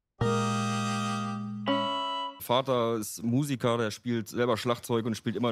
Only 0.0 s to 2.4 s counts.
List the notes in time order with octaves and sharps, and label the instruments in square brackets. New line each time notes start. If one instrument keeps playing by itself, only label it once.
[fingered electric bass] A#2 G#3 [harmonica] A#3 G4 D#5 [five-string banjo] A#4
[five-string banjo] C#4 [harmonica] E5 [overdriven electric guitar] B5